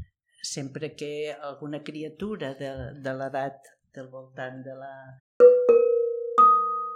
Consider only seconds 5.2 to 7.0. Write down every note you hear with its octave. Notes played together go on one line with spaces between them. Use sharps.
B4
A#4
D#6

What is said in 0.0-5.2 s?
sempre que alguna criatura de, de l'edat del voltant de la,